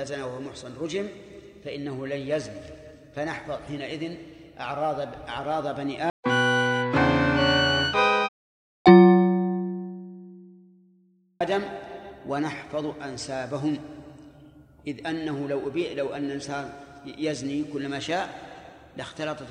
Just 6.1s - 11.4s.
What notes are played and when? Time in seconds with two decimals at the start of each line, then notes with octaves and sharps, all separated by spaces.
6.26 B2 B4 G5 F#6
6.93 E2 C#3 D4 C5
7.38 C#4 F#6
7.94 G#3 B4 C5 G5 D#6
8.86 F#3 F4 F#5